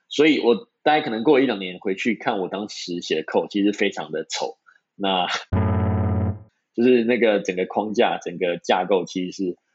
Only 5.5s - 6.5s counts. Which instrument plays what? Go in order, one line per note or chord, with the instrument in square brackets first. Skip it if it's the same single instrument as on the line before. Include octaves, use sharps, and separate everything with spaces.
[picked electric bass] F#2 A2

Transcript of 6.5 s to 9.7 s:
就是那个整个框架、整个架构其实是